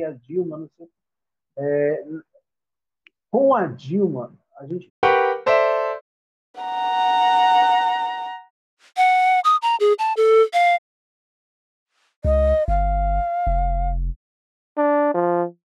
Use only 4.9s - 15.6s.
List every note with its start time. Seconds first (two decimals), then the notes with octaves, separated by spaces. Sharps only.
5.03 G4 A#4 B4 F#5 G5 C#6
5.46 A4 C5 D5 E5
6.61 F#5 A#5
8.97 F#5
9.44 D#6
9.62 A#5
9.80 G#4
9.99 A5
10.17 A4
10.53 F5
12.25 C#2 D#5
12.68 G1 F5
13.47 F1
14.77 D4
15.14 F3